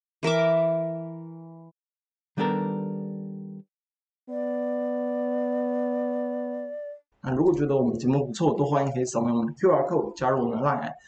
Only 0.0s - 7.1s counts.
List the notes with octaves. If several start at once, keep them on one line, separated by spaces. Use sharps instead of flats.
E3 A#4 E5 D6
D#3 G3 B3 D4 A4 A#4
B3 D5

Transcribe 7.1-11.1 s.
那如果觉得我们节目不错，都欢迎可以扫描我们的 QR code 加入我们的 Line，